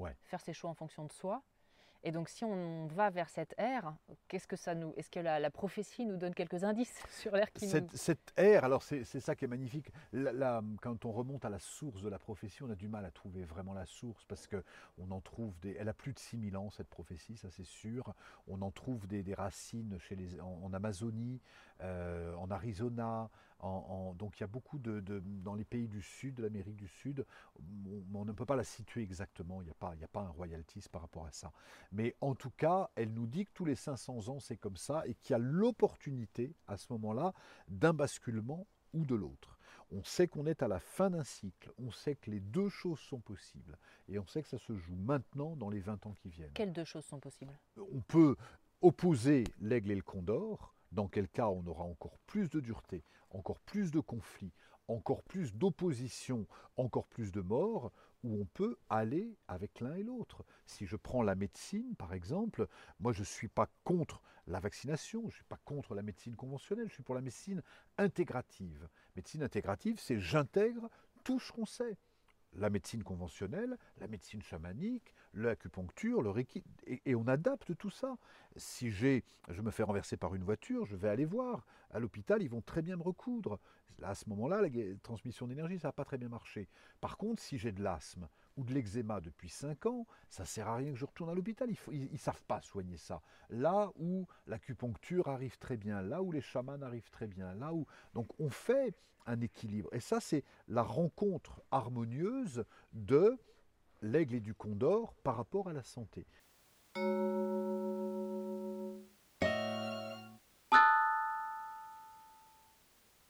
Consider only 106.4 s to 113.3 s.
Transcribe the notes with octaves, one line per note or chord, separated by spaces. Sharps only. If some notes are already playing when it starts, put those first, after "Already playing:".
G#3 F#4 C#5 A#5 E6
A2 F#4 C#5 D#5 E5 F6
A5 D#6 E6 F#6 A6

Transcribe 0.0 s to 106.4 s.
faire ses choix en fonction de soi. Et donc, si on va vers cette ère, qu'est-ce que ça nous, est-ce que la, prophétie nous donne quelques indices sur l'ère qui cette, nous... Cette ère, alors c'est ça qui est magnifique. quand on remonte à la source de la prophétie, on a du mal à trouver vraiment la source parce que on en trouve des. Elle a plus de 6000 ans cette prophétie, ça c'est sûr. On en trouve des, racines chez les, en, Amazonie, euh, en Arizona. En, donc il y a beaucoup de, dans les pays du sud, de l'Amérique du Sud, on, on, ne peut pas la situer exactement. Il n'y a pas, il n'y a pas un royalties par rapport à ça. Mais en tout cas, elle nous dit que tous les 500 ans, c'est comme ça et qu'il y a l'opportunité à ce moment-là d'un basculement ou de l'autre. On sait qu'on est à la fin d'un cycle, on sait que les deux choses sont possibles et on sait que ça se joue maintenant dans les 20 ans qui viennent. Quelles deux choses sont possibles? On peut opposer l'aigle et le condor, dans quel cas on aura encore plus de dureté, encore plus de conflits, encore plus d'opposition, encore plus de morts, où on peut aller avec l'un et l'autre. Si je prends la médecine, par exemple, moi je ne suis pas contre la vaccination, je ne suis pas contre la médecine conventionnelle, je suis pour la médecine intégrative. Médecine intégrative, c'est j'intègre tout ce qu'on sait la médecine conventionnelle, la médecine chamanique, l'acupuncture, le reiki, et, on adapte tout ça. Si j'ai, je me fais renverser par une voiture, je vais aller voir. À l'hôpital, ils vont très bien me recoudre. à ce moment-là, la transmission d'énergie, ça n'a pas très bien marché. Par contre, si j'ai de l'asthme ou de l'eczéma depuis 5 ans, ça sert à rien que je retourne à l'hôpital. Ils ne savent pas soigner ça. Là où l'acupuncture arrive très bien, là où les chamans arrivent très bien, là où. Donc on fait un équilibre. Et ça, c'est la rencontre harmonieuse de l'aigle et du condor par rapport à la santé.